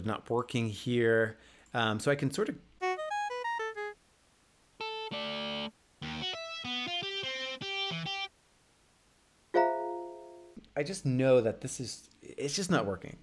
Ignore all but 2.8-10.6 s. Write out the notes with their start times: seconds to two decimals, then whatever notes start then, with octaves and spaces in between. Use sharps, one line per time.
2.82 F#4
2.98 D#5
3.11 G#5
3.30 B4
3.44 A#5
3.59 A4
3.76 G#4
4.81 A4
5.12 A3 D5
6.03 D#2
6.22 F#4
6.34 E5
6.64 B3
6.88 F4
7.03 G4
7.23 C4
7.62 G4
7.91 E3
8.06 G4
9.54 F4 G#4 C5 E5 F5 A#5